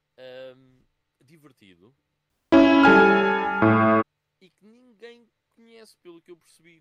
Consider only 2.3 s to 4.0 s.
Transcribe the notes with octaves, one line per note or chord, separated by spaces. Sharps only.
C#4 E4
G3 A4 G#5 F6
A2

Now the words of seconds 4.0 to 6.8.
e que ninguém conhece, pelo que eu percebi.